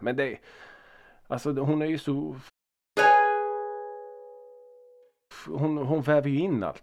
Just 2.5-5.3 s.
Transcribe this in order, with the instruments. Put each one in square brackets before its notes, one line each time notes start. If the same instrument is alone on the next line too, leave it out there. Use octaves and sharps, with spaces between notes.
[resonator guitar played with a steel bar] G#4 B4 C#5 G#5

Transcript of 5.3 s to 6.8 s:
hon, hon väver ju in allt.